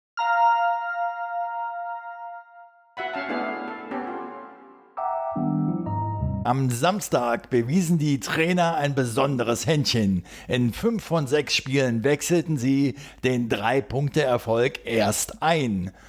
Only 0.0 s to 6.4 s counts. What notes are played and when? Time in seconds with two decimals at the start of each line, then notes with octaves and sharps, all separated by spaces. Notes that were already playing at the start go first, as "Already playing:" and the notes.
0.17 F5 A#5 F6
2.97 F#4 E5 F#5 B5
3.14 C#4 F5 A5
3.29 A3 B3 D4 E4 G#4 F5
3.68 A4
3.91 B3 C#4 G4 A4
4.07 F4
4.97 E5 F#5 G5 A#5 D6 E6
5.36 D#3 G3 B3 D4
5.68 F3 E4
5.86 G#2 D#5 A#5
6.19 D#2 C3 G3